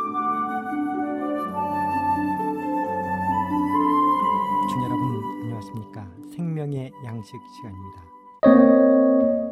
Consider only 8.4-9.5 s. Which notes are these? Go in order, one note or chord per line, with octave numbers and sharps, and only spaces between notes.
A#3 C4 C#5 D#5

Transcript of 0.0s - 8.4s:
생명의 양식 시간입니다.